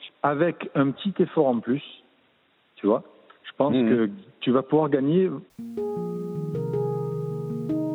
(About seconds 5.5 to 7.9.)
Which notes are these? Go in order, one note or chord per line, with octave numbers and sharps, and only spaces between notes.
A#3
A#3 G#4
F3
G3
D#3
C3 A#4
C3 G#4
D#3
D#3
A#3
A#3
A#3 D#4